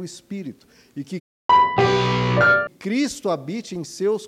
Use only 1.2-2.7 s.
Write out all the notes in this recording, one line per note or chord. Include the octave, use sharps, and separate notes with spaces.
B5
B1 G4 B4
D5 F6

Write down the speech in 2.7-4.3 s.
Cristo habite em seus